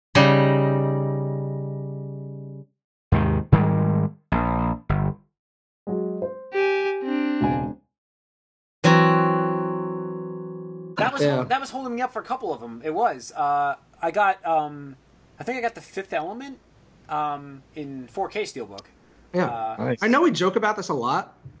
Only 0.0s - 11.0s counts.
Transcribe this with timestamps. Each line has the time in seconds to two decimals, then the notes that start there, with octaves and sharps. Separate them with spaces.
0.15 C#3 G3 D#4
3.12 D#2 G#2 C3 D#3
3.52 G#2 D#3 G3 G#3
4.32 A#1
4.89 G1
5.87 F#3 G#3
6.22 C5
6.53 G4 G#5
7.03 C4 D4
7.41 E1 C#2 G#5
8.84 E3 F#3 C4 F#4